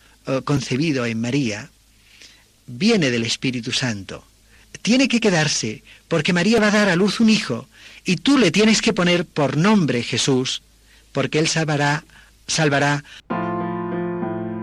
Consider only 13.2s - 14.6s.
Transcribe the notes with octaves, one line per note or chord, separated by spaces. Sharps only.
A2 F3 F4
F3
F3
A2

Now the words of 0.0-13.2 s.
eh, concebido en María viene del Espíritu Santo, tiene que quedarse porque María va a dar a luz un hijo y tú le tienes que poner por nombre Jesús porque él salvará, salvará